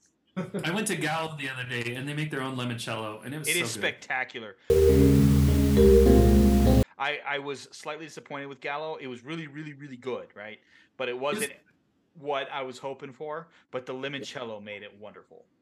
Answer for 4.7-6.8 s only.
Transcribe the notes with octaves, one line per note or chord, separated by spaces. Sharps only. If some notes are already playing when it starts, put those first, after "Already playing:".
Already playing: D#2 G4 A#4
C#3 G#3
D#2
C#3 G#3
C2 G4 A#4
A#2 G#3 C4 F4
C2
A#2 G#3 C4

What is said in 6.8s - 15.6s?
I, I was slightly disappointed with Gallo. It was really, really, really good, right? But it wasn't what I was hoping for. But the limoncello made it wonderful.